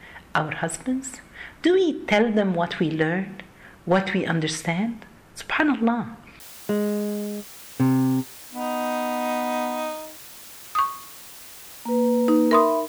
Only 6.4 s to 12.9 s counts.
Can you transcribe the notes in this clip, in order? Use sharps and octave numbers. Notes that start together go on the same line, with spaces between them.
G#3
C3
B3 D#4
C#6 D#6
A#3 B4
D#4
A#4 E5 B5 C6 D#6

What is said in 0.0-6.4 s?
our husbands? Do we tell them what we learn, what we understand? Subhanallah.